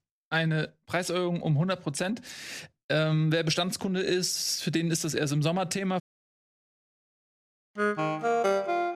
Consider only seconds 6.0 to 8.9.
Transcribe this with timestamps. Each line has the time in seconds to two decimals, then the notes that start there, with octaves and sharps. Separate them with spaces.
7.78 G#3
7.98 D#3
8.23 A#3
8.44 G3
8.68 F4